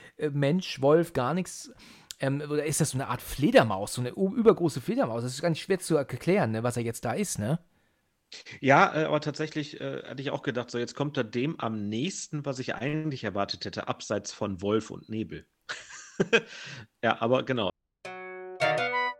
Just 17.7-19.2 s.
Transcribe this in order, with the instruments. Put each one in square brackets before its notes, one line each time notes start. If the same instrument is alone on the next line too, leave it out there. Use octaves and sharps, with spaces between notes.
[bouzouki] F#3
[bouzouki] D3 D#3 F#4 [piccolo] F5
[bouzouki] B3 [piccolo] F5
[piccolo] B5